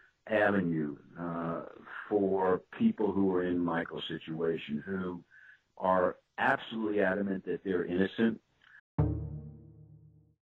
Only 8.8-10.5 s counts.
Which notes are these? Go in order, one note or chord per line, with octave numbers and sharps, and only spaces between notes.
D#2 A2 D3 D#3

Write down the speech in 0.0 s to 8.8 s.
avenue uh, for people who are in Michael's situation who are absolutely adamant that they're innocent,